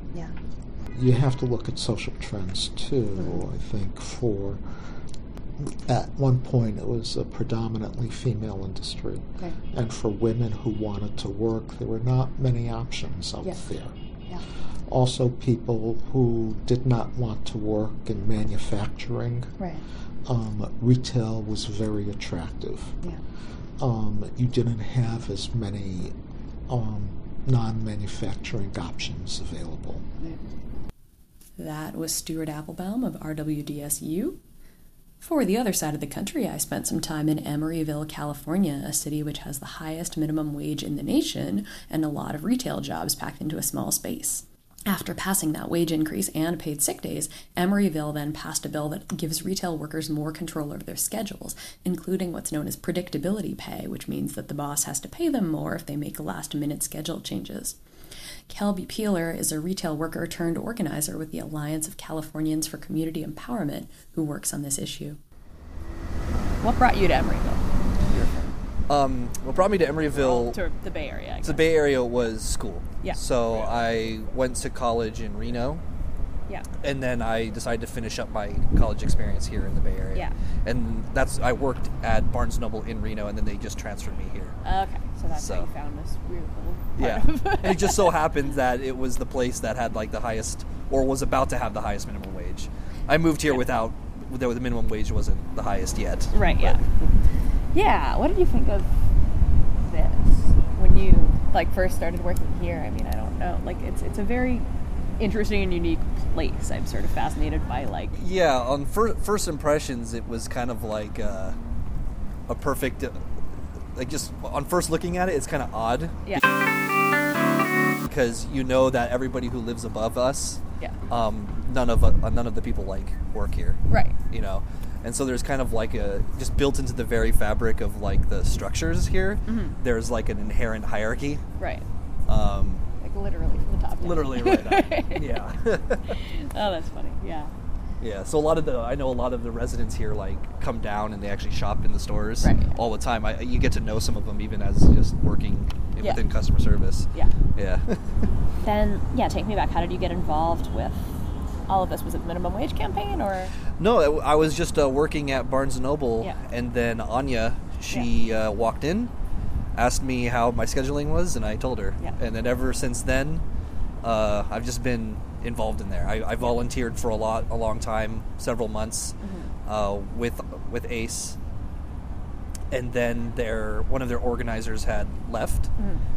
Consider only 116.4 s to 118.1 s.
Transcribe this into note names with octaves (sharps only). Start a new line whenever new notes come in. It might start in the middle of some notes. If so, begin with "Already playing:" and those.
D3 G3 C4 C5
G4
A4
G4
D4
D3 F#3 A3 C4 E4
G4
F#4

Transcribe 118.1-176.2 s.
because you know that everybody who lives above us, Yeah. um, none of uh, none of the people like work here, Right. You know, and so there's kind of like a just built into the very fabric of like the structures here. Mhm. There's like an inherent hierarchy. Right. Um, Like literally from the top. down. Literally right up. Yeah. oh, that's funny. Yeah. Yeah, so a lot of the I know a lot of the residents here like come down and they actually shop in the stores Right. all the time. I, you get to know some of them even as just working Yeah. within customer service. Yeah. Yeah. Then, yeah, take me back. How did you get involved with all of this? Was it the minimum wage campaign or? no, I I was just uh, working at Barnes and Noble, Yeah. and then Anya, she uh, walked in, asked me how my scheduling was, and I told her. Yeah. And then ever since then, uh, I've just been involved in there. I, I volunteered for a lot, a long time, several months, Mm-hmm. uh, with with ACE, and then their one of their organizers had left, Mhm.